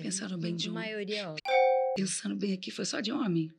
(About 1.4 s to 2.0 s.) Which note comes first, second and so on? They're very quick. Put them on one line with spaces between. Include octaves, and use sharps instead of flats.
G5 C5 F#5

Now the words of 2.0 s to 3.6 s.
Pensando bem aqui, foi só de homem.